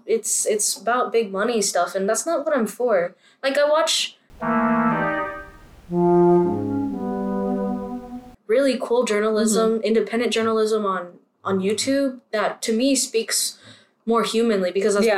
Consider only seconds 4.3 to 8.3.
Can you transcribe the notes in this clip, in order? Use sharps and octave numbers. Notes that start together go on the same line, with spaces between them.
E3 A3 A#3
D#4 G4 D5 D#5
F3
G#2 C#4
G3 B3